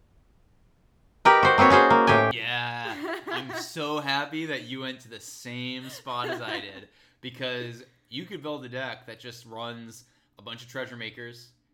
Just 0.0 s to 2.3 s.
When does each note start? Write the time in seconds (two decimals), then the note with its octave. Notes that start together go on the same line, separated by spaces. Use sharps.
1.25 D#4 G4 A#4 B4
1.43 F#4 C5
1.58 A#3 C4 F#4 B4 C#5
1.70 C#4 F#4 G#4 C5
1.90 A#3
2.07 A2 G4 G5 G#5